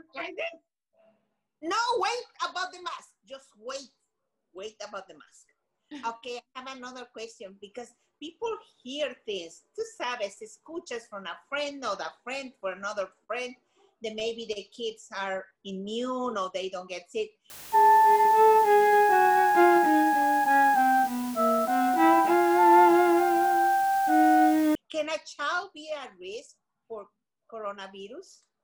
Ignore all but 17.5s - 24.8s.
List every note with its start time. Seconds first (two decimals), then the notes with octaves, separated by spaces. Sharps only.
17.73 G#4 A5
18.04 G#4
18.18 A5
18.34 A4
18.64 G#4 G#5
19.10 F#4
19.55 F4
19.86 D#4
20.15 D4
20.46 C#4 G#5
20.76 C4 G5
21.06 B3
21.36 A#3 E5
21.67 C4 F#5
21.97 E4 G5
22.27 F4 G#5
22.58 A5
22.88 G#5
23.19 G5
24.09 D#4 F#5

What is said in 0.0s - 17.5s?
Like this. no, wait about the mask. Just wait. Wait about the mask. Okay, I have another question because people hear things. Tú sabes, escuchas from a friend or a friend for another friend that maybe the kids are immune or they don't get sick.